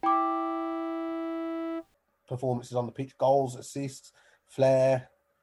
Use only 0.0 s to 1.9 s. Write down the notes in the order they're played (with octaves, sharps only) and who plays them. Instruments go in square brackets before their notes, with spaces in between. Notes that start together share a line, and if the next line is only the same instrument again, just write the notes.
[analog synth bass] E4 [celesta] G5 D6